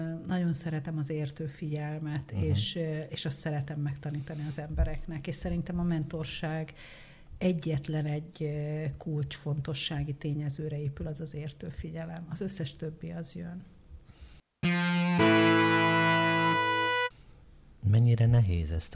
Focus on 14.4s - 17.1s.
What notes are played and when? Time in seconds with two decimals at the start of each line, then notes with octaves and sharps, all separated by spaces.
14.64 F3
15.19 A2 E3 B4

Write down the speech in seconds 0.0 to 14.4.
nagyon szeretem az értő figyelmet, uh-huh. és, és azt szeretem megtanítani az embereknek. És szerintem a mentorság egyetlen egy kulcsfontossági tényezőre épül az az értő figyelem. Az összes többi az jön.